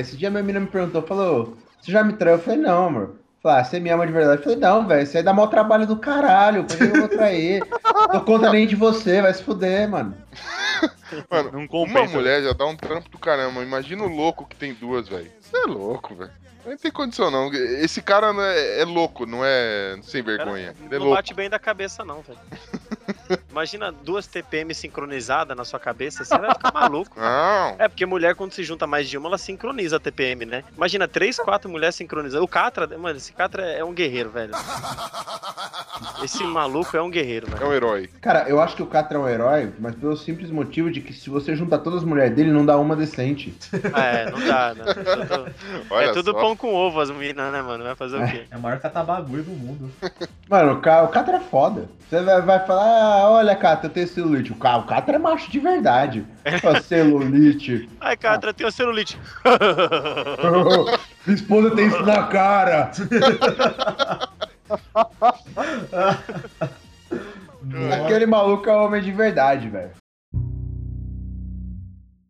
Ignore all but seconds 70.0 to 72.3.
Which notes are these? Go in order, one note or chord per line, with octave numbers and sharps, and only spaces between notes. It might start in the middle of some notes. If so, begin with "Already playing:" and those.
B1 F#2 B2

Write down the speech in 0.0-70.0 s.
Esse dia minha menina me perguntou, falou, você já me traiu? Eu falei, não, amor. Falei, ah, você me ama de verdade? Eu falei, não, velho, você dá mau trabalho do caralho, por que eu vou trair? Tô conta nem de você, vai se fuder, mano. Mano, Não uma compensa. mulher já dá um trampo do caramba. Imagina o louco que tem duas, velho. Você é louco, velho. Não tem condição, não. Esse cara é, é louco, não é sem vergonha. Ele é não louco. bate bem da cabeça, não, velho. Imagina duas TPM sincronizadas na sua cabeça, você vai ficar maluco. Não. É, porque mulher, quando se junta mais de uma, ela sincroniza a TPM, né? Imagina três, quatro mulheres sincronizando. O Catra, mano, esse Catra é um guerreiro, velho. Esse maluco é um guerreiro, É velho. um herói. Cara, eu acho que o Catra é um herói, mas pelo simples motivo de que se você juntar todas as mulheres dele, não dá uma decente. É, não dá, né? Tudo- Olha é tudo só. pão com ovo as meninas, né, mano? Vai fazer o quê? É o maior catabagulho do mundo. Mano, o, Ca- o Catra é foda. Você vai, vai falar, ah, olha, Catra, eu tenho celulite. O, Ca- o Catra é macho de verdade. Fala, celulite. Ai, Catra, tem o celulite. Minha esposa tem isso na cara. Aquele maluco é homem de verdade, velho.